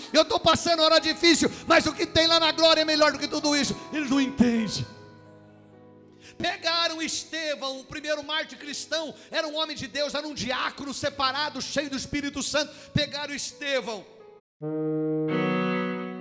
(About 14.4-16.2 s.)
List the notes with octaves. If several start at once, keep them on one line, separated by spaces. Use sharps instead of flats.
D#3
F#3 B3